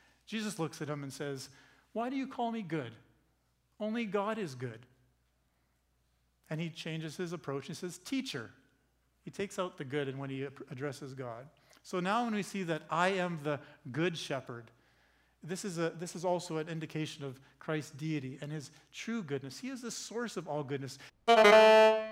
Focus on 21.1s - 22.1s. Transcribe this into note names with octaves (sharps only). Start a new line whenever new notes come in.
A#3
A3
G#3
A3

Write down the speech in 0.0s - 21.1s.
Jesus looks at him and says, Why do you call me good? Only God is good. And he changes his approach. He says, Teacher. He takes out the good and when he addresses God. So now when we see that I am the good shepherd, this is, a, this is also an indication of Christ's deity and his true goodness. He is the source of all goodness.